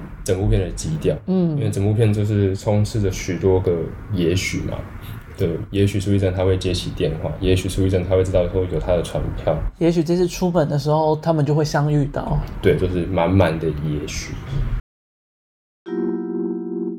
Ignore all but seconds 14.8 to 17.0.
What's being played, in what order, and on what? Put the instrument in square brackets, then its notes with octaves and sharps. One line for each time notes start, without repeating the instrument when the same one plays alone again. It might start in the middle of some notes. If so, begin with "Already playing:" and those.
[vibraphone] F#3 A#3 B3 E4 F4 G4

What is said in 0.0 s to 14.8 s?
整部片的基调。嗯。因为整部片就是充斥着许多个“也许”嘛。对，也许苏丽珍他会接起电话，也许苏丽珍他会知道说有他的船票，也许这次出本的时候他们就会相遇到。对，就是满满的也许，